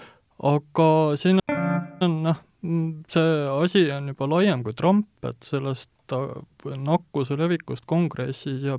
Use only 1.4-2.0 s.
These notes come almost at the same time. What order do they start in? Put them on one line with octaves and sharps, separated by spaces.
D4 C#4 D3 F3